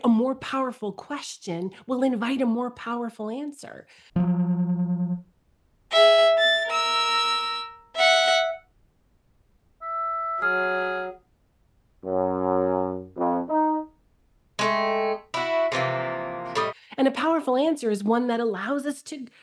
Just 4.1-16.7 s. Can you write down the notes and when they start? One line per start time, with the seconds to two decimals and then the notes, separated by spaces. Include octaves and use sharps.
4.16 F3 F#3
5.92 G#4 E5
6.38 A6
6.67 A#4 E6
7.96 E5 F#5
9.82 E5
10.42 F#3 G#4 F6
12.05 F#2
13.17 F2
13.48 D#4
14.59 G#3 A3 G5
15.34 E4 F#4
15.72 C3 E3 F3 A#3
16.55 A2 G3 D#5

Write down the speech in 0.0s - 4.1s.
A more powerful question will invite a more powerful answer.